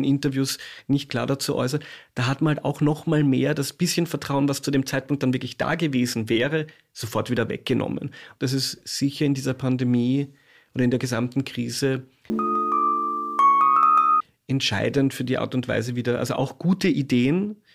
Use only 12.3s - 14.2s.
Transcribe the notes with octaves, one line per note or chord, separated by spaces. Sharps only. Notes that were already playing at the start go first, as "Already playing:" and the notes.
Already playing: A3 D4 F4
D#6
D#6
D6
C#6
D#6
E6
D#6
D#6